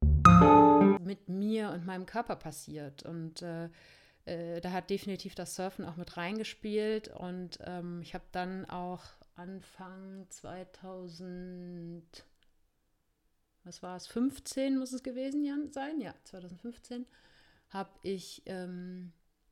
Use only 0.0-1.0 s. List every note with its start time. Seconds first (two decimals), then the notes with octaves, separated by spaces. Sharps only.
0.02 D2
0.25 G#2 F3 D#6
0.41 D4 G#4 A4
0.81 G3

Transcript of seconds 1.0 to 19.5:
mit mir und meinem Körper passiert. Und äh, äh, da hat definitiv das Surfen auch mit reingespielt. Und ähm, ich habe dann auch Anfang 2000, was war es, 15 muss es gewesen sein? Ja, 2015 habe ich ähm,